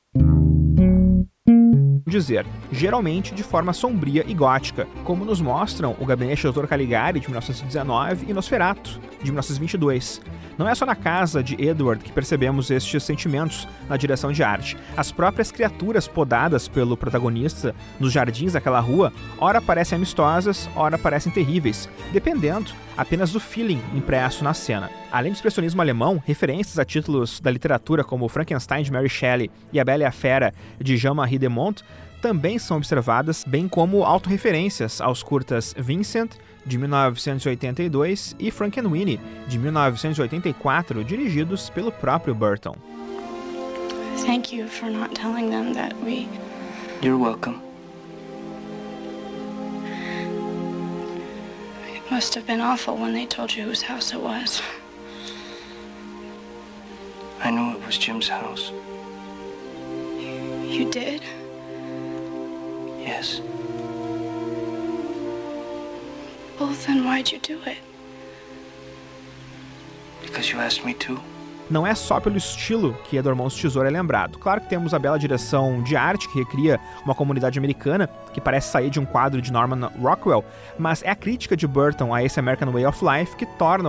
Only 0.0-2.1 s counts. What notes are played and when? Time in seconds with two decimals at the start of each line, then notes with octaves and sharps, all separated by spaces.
0.15 D#2 C3
0.77 D1 F#3
1.47 A#3
1.73 C#3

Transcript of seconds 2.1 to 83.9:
dizer, geralmente de forma sombria e gótica, como nos mostram o Gabinete do Dr. Caligari de 1919 e Nosferatu de 1922. Não é só na casa de Edward que percebemos estes sentimentos na direção de arte. As próprias criaturas podadas pelo protagonista nos jardins daquela rua, ora parecem amistosas, ora parecem terríveis, dependendo apenas do feeling impresso na cena. Além do expressionismo alemão, referências a títulos da literatura como Frankenstein de Mary Shelley e A Bela e a Fera de Jean-Marie Demont também são observadas, bem como autorreferências aos curtas Vincent, de 1982, e Frankenweenie, de 1984, dirigidos pelo próprio Burton. Thank you for not telling them that we You're welcome. It must have been awful when they told you whose house it was. I knew it was Jim's house. You did? Yes. Well, then why'd you do it? Because you asked me to. Não é só pelo estilo que Edward Mãos Tesouro é lembrado. Claro que temos a bela direção de arte que recria uma comunidade americana que parece sair de um quadro de Norman Rockwell, mas é a crítica de Burton a esse American Way of Life que torna